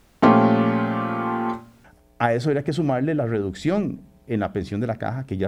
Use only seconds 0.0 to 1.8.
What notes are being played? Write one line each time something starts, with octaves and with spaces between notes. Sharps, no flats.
A#2 F3 A3 C#4 F4 G4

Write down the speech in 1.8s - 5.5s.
A eso habría que sumarle la reducción en la pensión de la caja que ya